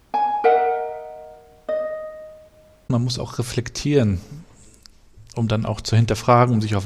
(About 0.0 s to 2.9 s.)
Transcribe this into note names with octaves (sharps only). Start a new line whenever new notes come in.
G#5
A#4 D#5 E5 F#5
D#5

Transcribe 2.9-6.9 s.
man muss auch reflektieren, um dann auch zu hinterfragen, um sich auch